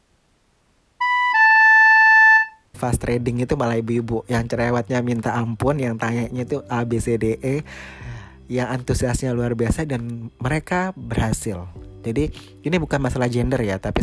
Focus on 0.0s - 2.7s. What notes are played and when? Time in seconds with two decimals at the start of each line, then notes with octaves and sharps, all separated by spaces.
1.01 B5
1.34 A5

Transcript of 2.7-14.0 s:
fast trading itu malah ibu-ibu yang cerewetnya minta ampun, yang tanyanya itu A B C D E, yang antusiasnya luar biasa dan mereka berhasil. Jadi ini bukan masalah gender ya, tapi